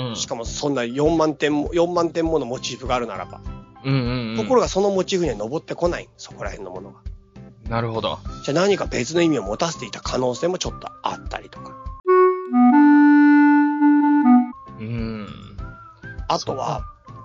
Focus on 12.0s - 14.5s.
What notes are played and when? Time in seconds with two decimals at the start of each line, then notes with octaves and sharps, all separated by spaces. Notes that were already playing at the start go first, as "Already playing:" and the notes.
12.07 F#4
12.50 B3
12.72 D4
13.80 D4
14.02 D4
14.24 B3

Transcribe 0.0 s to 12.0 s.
うんうんうんしかもそんな4万点も、4万点ものモチーフがあるならば。うんうんうん。ところがそのモチーフには登ってこない。そこら辺のものが。なるほど。じゃあ何か別の意味を持たせていた可能性もちょっとあったりとか。